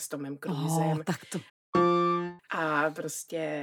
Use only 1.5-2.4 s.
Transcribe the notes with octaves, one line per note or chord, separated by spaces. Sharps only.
F3 D6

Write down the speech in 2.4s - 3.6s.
A prostě